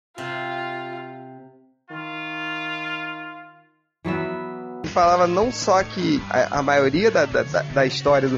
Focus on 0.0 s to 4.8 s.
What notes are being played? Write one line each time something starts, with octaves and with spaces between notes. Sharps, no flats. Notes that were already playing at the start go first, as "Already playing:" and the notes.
C3 F4
D#3 F4
E3 F#3 B3 E5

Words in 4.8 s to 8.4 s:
falava não só que a, a maioria da, da- da história do